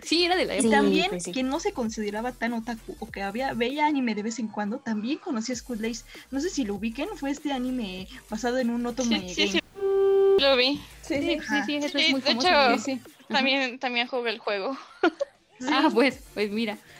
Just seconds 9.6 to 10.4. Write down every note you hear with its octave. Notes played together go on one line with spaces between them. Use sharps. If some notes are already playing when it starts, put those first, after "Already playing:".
G4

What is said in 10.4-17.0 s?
lo vi. Sí, Sí, sí, eso Sí, es muy de famoso. hecho, sí, sí. También, también jugué el juego. Ah, pues, pues mira,